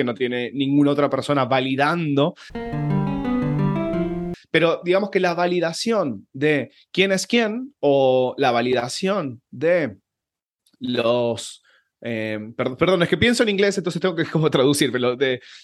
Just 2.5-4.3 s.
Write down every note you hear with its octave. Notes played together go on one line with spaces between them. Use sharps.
A#3
D3
G3
C#4
B3
D3
G3
E4
F3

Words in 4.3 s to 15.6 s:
Pero digamos que la validación de quién es quién o la validación de los... Em, perdón, es que pienso en inglés, entonces tengo que como traducir, pero de,